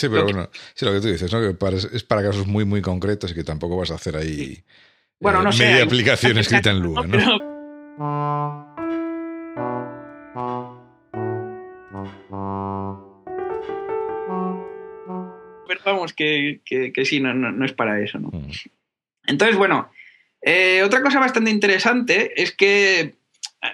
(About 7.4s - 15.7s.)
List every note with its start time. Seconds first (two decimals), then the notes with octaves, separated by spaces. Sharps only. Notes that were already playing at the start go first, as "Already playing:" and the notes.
Already playing: D4
7.99 D3
8.77 E4
9.57 B2 D4
10.36 B2
11.14 A2 F#4
11.92 G2
12.31 G2
13.27 F#4
13.38 G4
13.49 A4
13.69 G4
13.89 A4
14.09 G4
14.28 F#3
15.07 F#3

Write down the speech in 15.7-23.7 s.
Pero, vamos, que, sí, no, es para eso, ¿no? Mm. Entonces, bueno, eh, otra cosa bastante interesante es que